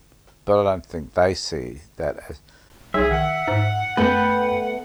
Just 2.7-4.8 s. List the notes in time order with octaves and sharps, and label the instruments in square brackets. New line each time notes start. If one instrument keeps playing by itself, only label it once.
[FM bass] B1 [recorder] G#4 [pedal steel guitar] E5
[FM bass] D#3 [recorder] F#5
[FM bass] G#2
[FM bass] F#2 [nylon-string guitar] A3 B3 A4 [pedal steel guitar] B4 G5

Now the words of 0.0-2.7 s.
but I don't think they see that as